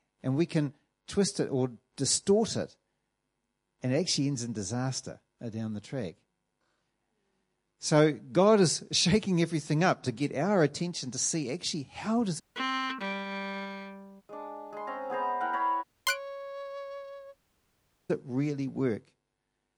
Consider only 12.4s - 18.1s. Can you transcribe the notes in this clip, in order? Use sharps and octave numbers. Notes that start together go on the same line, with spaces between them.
C4
G3
G#3 D4
G#3 C6
C4 C#4 A#5
B3 G#4 C5 A#5
E4 A#4 F#5 G5
C#5 A#5 B5
C#5 C6 F#6 D7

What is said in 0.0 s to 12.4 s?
and we can twist it or distort it, and it actually ends in disaster down the track. So God is shaking everything up to get our attention to see actually how does